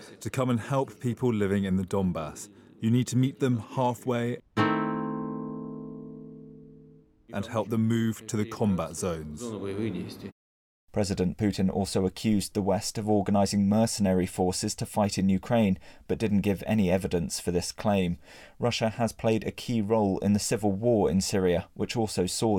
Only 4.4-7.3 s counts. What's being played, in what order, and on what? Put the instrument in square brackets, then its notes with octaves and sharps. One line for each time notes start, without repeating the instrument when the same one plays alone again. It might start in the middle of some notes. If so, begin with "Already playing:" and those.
[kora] D#3 A3 C4 E4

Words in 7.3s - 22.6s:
and help them move to the combat zones. President Putin also accused the West of organising mercenary forces to fight in Ukraine, but didn't give any evidence for this claim. Russia has played a key role in the civil war in Syria, which also saw